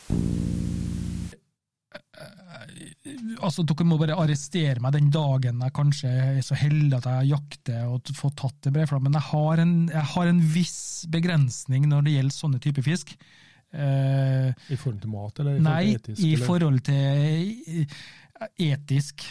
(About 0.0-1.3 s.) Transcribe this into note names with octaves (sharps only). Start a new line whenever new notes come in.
F1 A#1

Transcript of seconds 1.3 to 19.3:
eh, Altså, Dere må bare arrestere meg den dagen jeg kanskje er så heldig at jeg jakter og får tatt en breiflabb, men jeg har, en, jeg har en viss begrensning når det gjelder sånne typer fisk. Uh, I forhold til mat, eller i forhold nei, til etisk? i eller? forhold til eh, etisk,